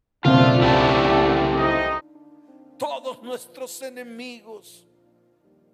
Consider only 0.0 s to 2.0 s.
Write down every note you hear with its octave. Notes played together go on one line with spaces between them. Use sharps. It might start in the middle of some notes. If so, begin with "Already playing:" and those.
F#1 B2 A3 C4 D4 F4 F5
C2 E4 G4 A4
D#4 C5 D#5